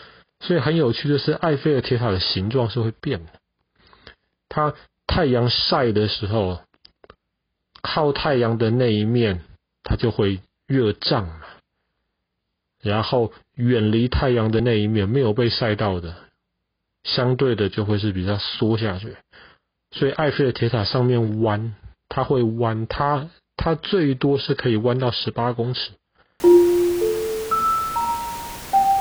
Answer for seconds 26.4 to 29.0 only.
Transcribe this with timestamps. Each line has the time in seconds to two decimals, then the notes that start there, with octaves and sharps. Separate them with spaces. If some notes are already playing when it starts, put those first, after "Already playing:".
26.44 F4
27.01 A4
27.51 E6
27.96 A#5
28.73 G5